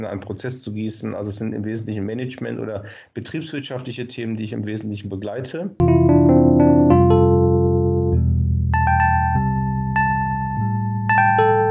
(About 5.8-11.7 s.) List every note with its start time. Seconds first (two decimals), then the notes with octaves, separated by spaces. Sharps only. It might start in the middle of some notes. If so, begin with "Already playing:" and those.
Already playing: F2 C3 E3 F4
5.88 E4
6.09 D4
6.29 C4
6.60 D4
6.90 F2 C3 G3 F4
7.10 A4
8.12 E2 B2 G3
8.74 A5
8.87 G5
9.00 A5
9.35 C2 C3 G3
9.96 A5
10.57 A2 G3
11.09 A5
11.18 G5
11.39 A4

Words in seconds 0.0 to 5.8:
einen Prozess zu gießen. Also es sind im Wesentlichen Management- oder betriebswirtschaftliche Themen, die ich im Wesentlichen begleite.